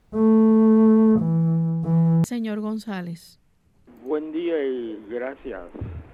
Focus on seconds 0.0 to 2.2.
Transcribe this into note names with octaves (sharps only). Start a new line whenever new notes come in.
A3
E3
E3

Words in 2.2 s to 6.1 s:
señor González. Buen día y gracias.